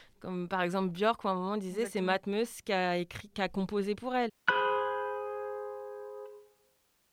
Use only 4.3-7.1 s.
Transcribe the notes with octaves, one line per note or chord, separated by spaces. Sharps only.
G#4 C5 B5 F#6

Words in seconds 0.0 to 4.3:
comme par exemple Björk, où à un moment disait c'est Matt qui a écrit, qui a composé pour elle.